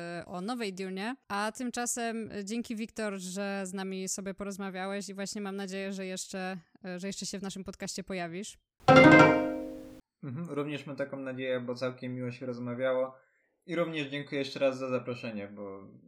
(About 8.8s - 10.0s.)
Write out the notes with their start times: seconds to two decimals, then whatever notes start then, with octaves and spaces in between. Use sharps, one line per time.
8.88 C4
8.96 F5
9.04 D#4
9.11 C5
9.19 A#4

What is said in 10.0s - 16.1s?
Mhm, również mam taką nadzieję, bo całkiem miło się rozmawiało. I również dziękuję jeszcze raz za zaproszenie, bo